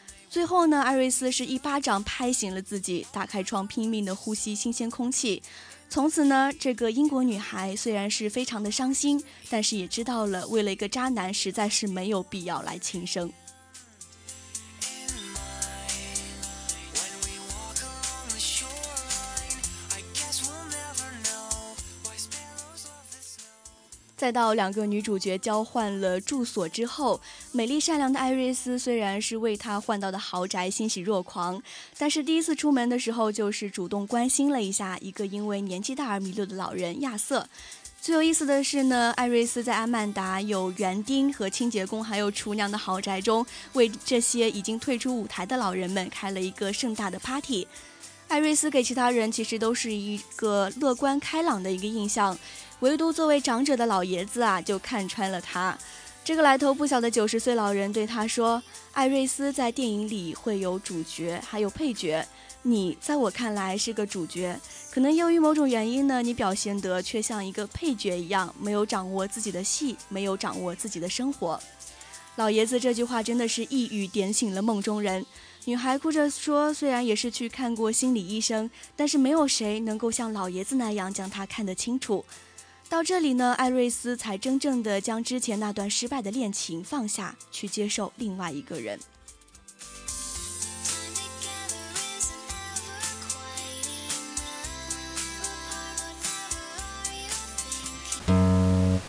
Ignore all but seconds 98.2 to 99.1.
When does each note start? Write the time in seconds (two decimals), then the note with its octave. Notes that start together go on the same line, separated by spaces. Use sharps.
98.28 F#2